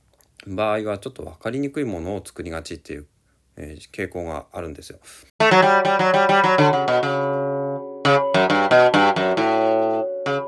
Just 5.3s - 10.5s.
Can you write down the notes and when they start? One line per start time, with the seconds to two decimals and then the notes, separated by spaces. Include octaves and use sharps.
5.40 A3
5.51 F#3
5.62 G3
5.85 G3
5.99 F#3
6.14 G3
6.29 G3
6.44 F#3
6.58 D3
6.73 C#3
6.88 B2
7.03 C#3
8.05 C#3
8.34 F#2
8.50 G2
8.71 B2
8.94 G2
9.16 F#2
9.37 A2
10.26 C#3